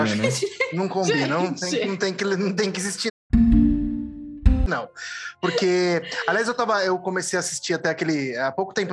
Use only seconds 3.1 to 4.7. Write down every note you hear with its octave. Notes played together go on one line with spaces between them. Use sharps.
A#3
D4
C4